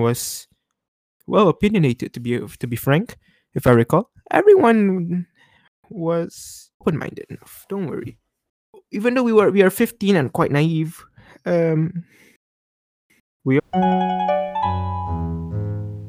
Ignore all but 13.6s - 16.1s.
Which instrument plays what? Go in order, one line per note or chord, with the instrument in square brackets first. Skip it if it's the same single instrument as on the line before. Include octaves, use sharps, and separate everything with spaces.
[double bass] F#3 [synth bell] F#5
[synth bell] G#5
F#5
G#5
F#5
G#5
D5 F#5
A5
[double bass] F#2 [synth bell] G#5 B5
[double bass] E2
G#2